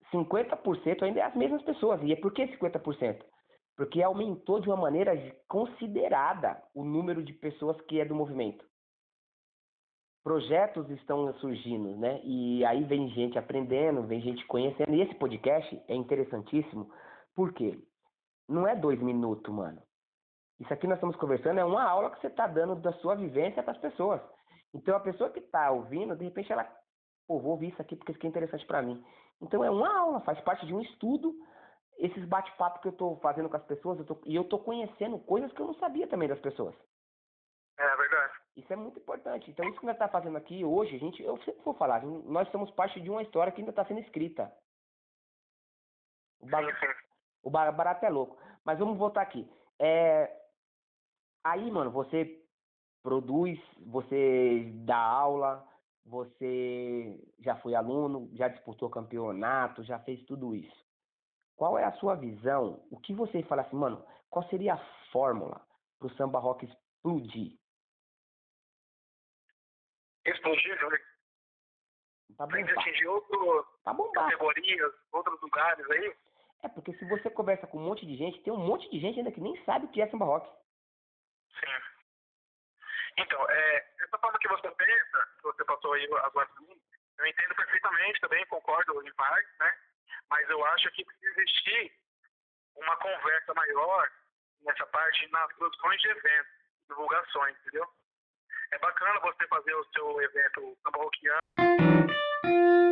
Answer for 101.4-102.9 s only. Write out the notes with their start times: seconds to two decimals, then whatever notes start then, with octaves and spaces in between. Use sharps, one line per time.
101.59 F4
101.79 D#3 E3 F#3 D4
102.09 D5
102.44 F4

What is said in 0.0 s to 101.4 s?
50% ainda é as mesmas pessoas. E é por que 50%? Porque aumentou de uma maneira considerada o número de pessoas que é do movimento. Projetos estão surgindo, né? E aí vem gente aprendendo, vem gente conhecendo. E esse podcast é interessantíssimo, por quê? Não é dois minutos, mano. Isso aqui nós estamos conversando é uma aula que você está dando da sua vivência para as pessoas. Então a pessoa que está ouvindo, de repente ela, pô, vou ouvir isso aqui porque isso aqui é interessante para mim. Então é uma aula, faz parte de um estudo. Esses bate-papo que eu estou fazendo com as pessoas, eu tô, e eu estou conhecendo coisas que eu não sabia também das pessoas. É verdade. Isso é muito importante. Então isso que nós estamos fazendo aqui hoje, gente, eu sempre vou falar, nós somos parte de uma história que ainda está sendo escrita. O ba- Sim, sim. O ba- barato é louco. Mas vamos voltar aqui. É, Aí, mano, você produz, você dá aula, você já foi aluno, já disputou campeonato, já fez tudo isso. Qual é a sua visão? O que você fala assim, mano, qual seria a fórmula para o samba rock explodir? Explodir, né? Pra bombar. atingir outras bombar. categorias, outros lugares aí. É porque se você conversa com um monte de gente, tem um monte de gente ainda que nem sabe o que é samba rock. Sim. Então, é, essa forma que você pensa, que você passou aí agora pra mim, eu entendo perfeitamente também, concordo em parte, né? Mas eu acho que precisa existir uma conversa maior nessa parte nas produções de eventos, divulgações, entendeu? É bacana você fazer o seu evento samba